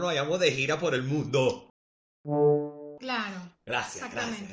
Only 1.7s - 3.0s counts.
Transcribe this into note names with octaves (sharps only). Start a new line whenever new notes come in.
D3